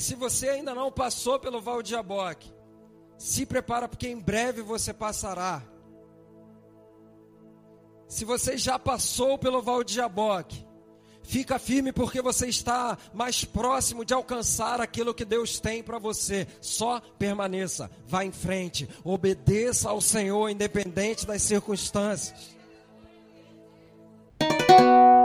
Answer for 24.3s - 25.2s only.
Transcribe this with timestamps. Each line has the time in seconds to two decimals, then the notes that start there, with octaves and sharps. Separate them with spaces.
24.41 D#4
24.50 D5
24.59 B4
24.69 F#4
24.78 B3